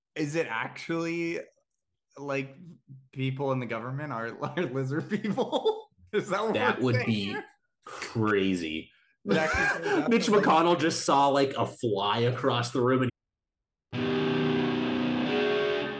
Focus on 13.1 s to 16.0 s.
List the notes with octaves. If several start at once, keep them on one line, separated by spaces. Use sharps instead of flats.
B2 D#3 G4
D4 F#4 G#4